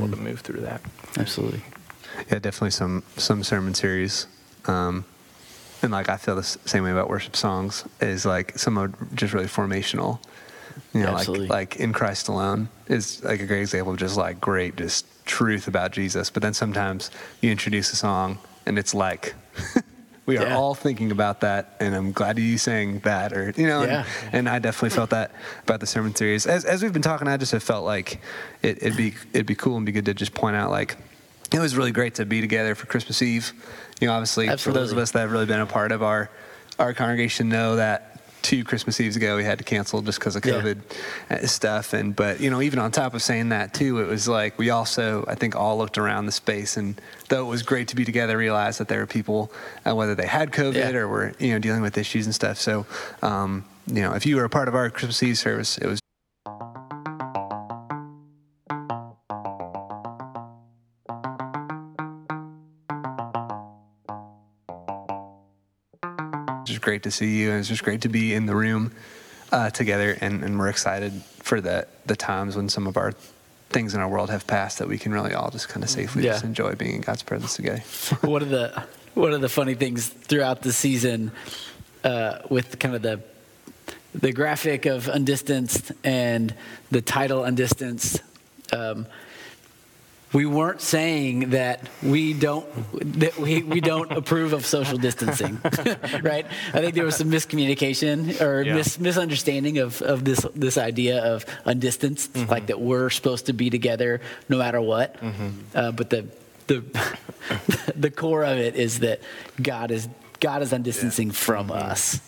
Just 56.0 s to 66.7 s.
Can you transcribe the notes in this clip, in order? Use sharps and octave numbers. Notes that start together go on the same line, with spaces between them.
G#2
A#2
C3
D3
D#3
C3
G2
G#2
A#2
D3
D3
A#2
G#2
G2
F2
G2
G#2
A#2
C3
A#2
A#2
C3
C3
D3
D#3
D#3
D#3
D3
C3
A#2
A#2
G#2
G#2
F2
G2
G2
F3
D#3
D3
C3